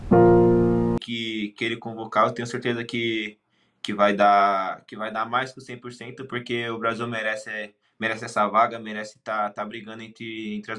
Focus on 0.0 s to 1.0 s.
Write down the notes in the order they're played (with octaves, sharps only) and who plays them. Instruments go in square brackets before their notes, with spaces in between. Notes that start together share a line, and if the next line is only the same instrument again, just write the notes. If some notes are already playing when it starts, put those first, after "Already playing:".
[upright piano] A#2 F3 A#3 F4 A#4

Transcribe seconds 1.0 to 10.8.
que, que ele convocar, eu tenho certeza que, que, vai dar, que vai dar mais que o 100%, porque o Brasil merece, merece essa vaga, merece estar tá, tá brigando entre, entre as